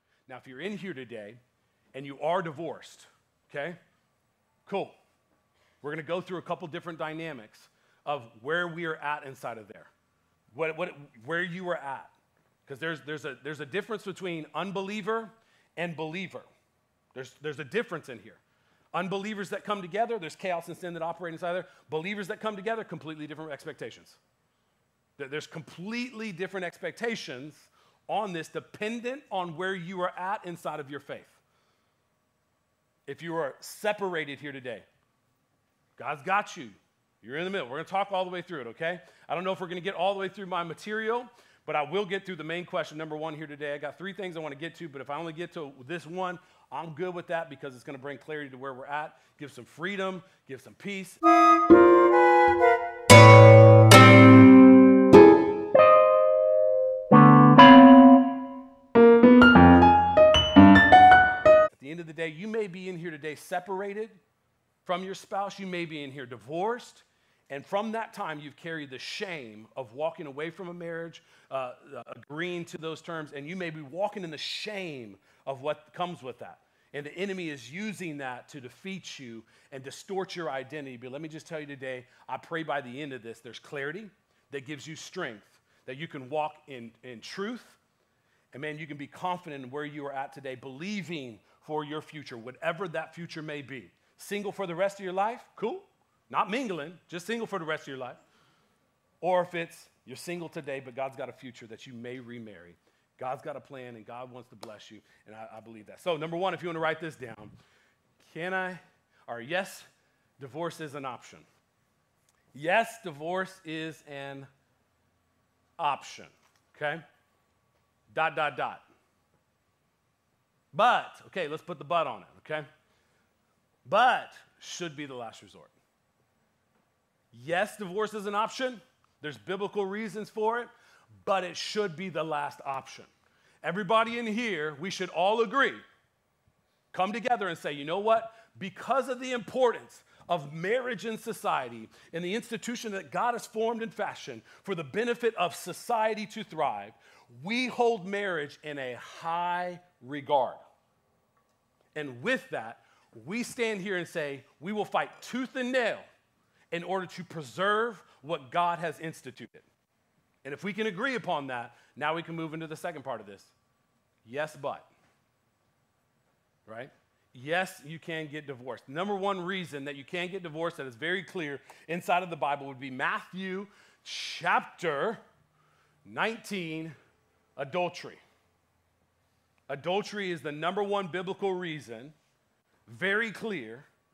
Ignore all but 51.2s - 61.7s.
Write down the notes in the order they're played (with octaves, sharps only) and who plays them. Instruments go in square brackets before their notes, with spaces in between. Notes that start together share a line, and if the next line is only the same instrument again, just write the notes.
[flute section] E4 F5 D#6
[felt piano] F4 [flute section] A#4 C5 D5
[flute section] B4 G#5
A#4 B4 F5
[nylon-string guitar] A2 D5 [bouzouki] B4 C#5
[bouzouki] G3 C4
[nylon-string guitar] E4 G#4 A4
[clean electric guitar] C5 D#5
D3 A3 B3
B3 C4 C#5 F5 B5
[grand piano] A#3
B3
F6
F2
G#5
D#5
F#7
G2
A6
F#5
F#6
D#5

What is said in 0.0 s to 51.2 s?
Now, if you're in here today and you are divorced, okay, cool. We're going to go through a couple different dynamics of where we are at inside of there, what, what, where you are at. Because there's, there's, a, there's a difference between unbeliever and believer. There's, there's a difference in here. Unbelievers that come together, there's chaos and sin that operate inside there. Believers that come together, completely different expectations. There's completely different expectations on this, dependent on where you are at inside of your faith. If you are separated here today, God's got you. You're in the middle. We're going to talk all the way through it, okay? I don't know if we're going to get all the way through my material, but I will get through the main question, number one, here today. I got three things I want to get to, but if I only get to this one, I'm good with that because it's going to bring clarity to where we're at, give some freedom, give some peace.